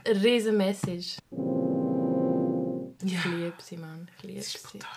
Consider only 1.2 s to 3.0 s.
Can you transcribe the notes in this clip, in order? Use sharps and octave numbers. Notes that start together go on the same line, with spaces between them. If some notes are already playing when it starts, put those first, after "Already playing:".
A#2 C#3 E3 F3 G3 C4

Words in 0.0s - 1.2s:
Riesen Message.